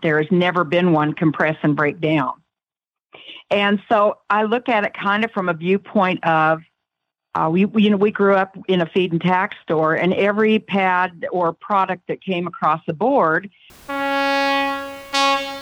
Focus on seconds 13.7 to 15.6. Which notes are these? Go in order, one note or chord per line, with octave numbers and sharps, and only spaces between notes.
C#4
C#4